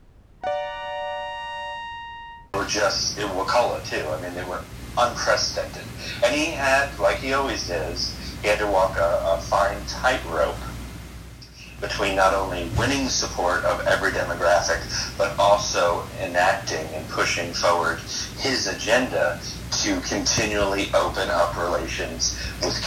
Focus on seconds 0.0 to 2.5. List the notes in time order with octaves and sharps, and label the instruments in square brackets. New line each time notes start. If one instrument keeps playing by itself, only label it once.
[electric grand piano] D5 F#5 [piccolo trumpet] A#5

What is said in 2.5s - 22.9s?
were just in Wakulla too. I mean, they were unprecedented. And he had, like he always does, he had to walk a, a fine tightrope between not only winning support of every demographic, but also enacting and pushing forward his agenda to continually open up relations with